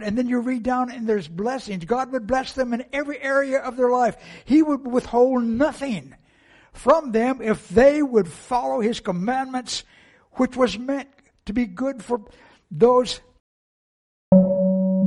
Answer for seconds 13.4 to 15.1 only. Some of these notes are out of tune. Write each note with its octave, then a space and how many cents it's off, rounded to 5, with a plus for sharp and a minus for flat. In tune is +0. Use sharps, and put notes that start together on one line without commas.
F#3 +35